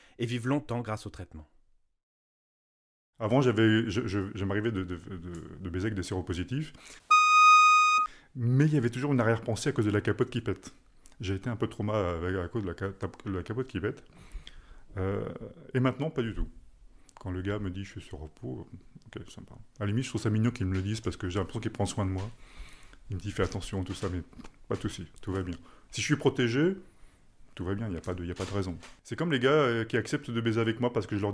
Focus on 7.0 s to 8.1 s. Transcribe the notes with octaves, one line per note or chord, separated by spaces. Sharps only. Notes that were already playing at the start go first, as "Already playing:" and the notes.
D#6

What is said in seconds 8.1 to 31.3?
mais il y avait toujours une arrière-pensée à cause de la capote qui pète. J'ai été un peu trauma à cause de la, capote qui pète. Euh, et maintenant, pas du tout. Quand le gars me dit je suis sur repos, ok, sympa. À la limite, je trouve ça mignon qu'il me le dise parce que j'ai l'impression qu'il prend soin de moi. Il me dit fais attention, tout ça, mais pas de souci, tout va bien. Si je suis protégé, tout va bien, il n'y a, pas de, a pas de raison. C'est comme les gars euh, qui acceptent de baiser avec moi parce que je leur